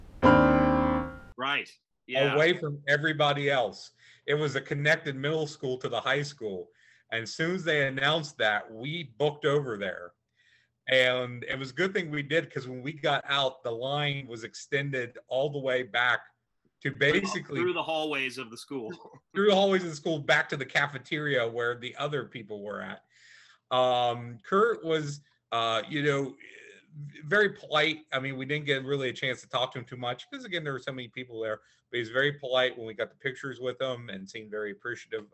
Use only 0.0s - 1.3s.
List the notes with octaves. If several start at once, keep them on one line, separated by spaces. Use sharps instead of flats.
D#2 C4 D4 B5 F6